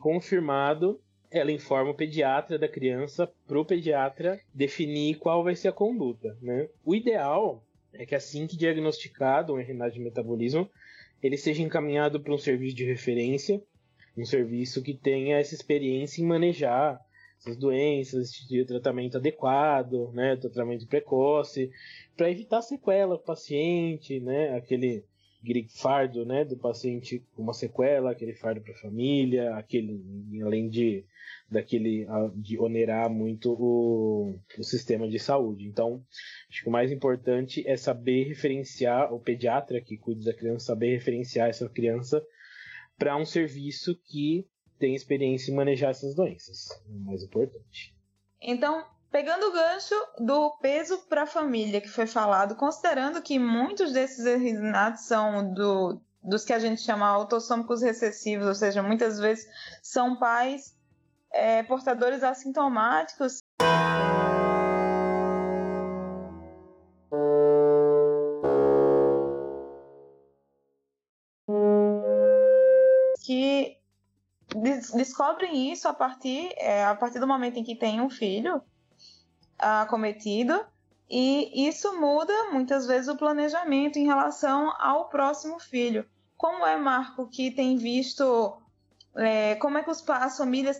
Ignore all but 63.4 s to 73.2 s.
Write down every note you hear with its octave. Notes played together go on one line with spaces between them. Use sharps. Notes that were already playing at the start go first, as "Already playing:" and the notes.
E2 E4 B4 A#5 G6
F#3 D#4 G#4
D3
C#2
G#3
C5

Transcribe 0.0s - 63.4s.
confirmado ela informa o pediatra da criança para o pediatra definir qual vai ser a conduta. Né? O ideal é que assim que diagnosticado um RNA de metabolismo, ele seja encaminhado para um serviço de referência, um serviço que tenha essa experiência em manejar essas doenças, instituir o tratamento adequado, né, tratamento precoce, para evitar sequela do paciente, né, aquele, aquele fardo, né, do paciente com uma sequela, aquele fardo para a família, aquele, além de daquele de onerar muito o, o sistema de saúde. Então, acho que o mais importante é saber referenciar o pediatra que cuida da criança, saber referenciar essa criança para um serviço que tem experiência em manejar essas doenças. É o mais importante. Então, pegando o gancho do peso para a família que foi falado, considerando que muitos desses originados são do, dos que a gente chama autossômicos recessivos, ou seja, muitas vezes são pais é, portadores assintomáticos